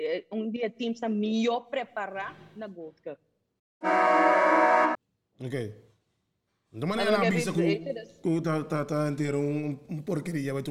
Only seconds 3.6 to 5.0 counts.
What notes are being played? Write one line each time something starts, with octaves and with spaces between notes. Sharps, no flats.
F#3 G3 B3 D#4 E4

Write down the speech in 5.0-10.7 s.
Okay. De maneira na quero que dizer- que tá tá inteiro um um porqueria vai ter